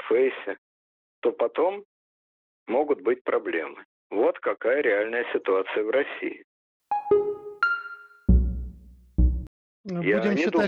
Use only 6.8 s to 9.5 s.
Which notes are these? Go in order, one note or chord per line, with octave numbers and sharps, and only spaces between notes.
G#5
G#4
F6
B1
B1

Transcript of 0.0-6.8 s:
Фейсе, то потом могут быть проблемы. Вот какая реальная ситуация в России.